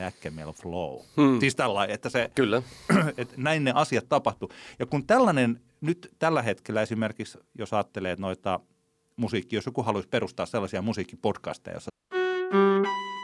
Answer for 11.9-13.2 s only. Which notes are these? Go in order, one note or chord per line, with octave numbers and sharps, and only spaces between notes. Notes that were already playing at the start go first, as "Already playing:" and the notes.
F#4
G3
B5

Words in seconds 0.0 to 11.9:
ja äkkiä meillä on flow. Hmm. Siis tällainen, että se, Kyllä. että näin ne asiat tapahtuu. Ja kun tällainen, nyt tällä hetkellä esimerkiksi, jos ajattelee että noita musiikki, jos joku haluaisi perustaa sellaisia musiikkipodcasteja, jossa